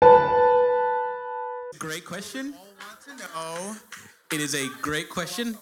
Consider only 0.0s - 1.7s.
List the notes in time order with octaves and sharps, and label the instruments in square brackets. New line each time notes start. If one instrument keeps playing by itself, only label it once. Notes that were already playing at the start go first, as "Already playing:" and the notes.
[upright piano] B4 A5